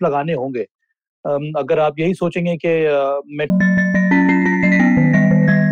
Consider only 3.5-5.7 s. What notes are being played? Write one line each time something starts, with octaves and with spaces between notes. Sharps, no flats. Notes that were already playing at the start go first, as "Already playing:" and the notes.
Already playing: F#3
F#3 A6
F#3 A6
F#3 A#6
C#4 B6
C#4 C7
C#4 A#6
F#3 C7
B6
B3 A#6
D#3
G3 A#6
D#3
G3 G#6